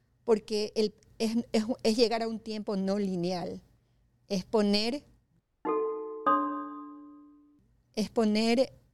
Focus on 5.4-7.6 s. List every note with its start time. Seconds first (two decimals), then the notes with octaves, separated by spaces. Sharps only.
5.65 D#4 F#4 A4
6.26 D4 C#5 C6 D#6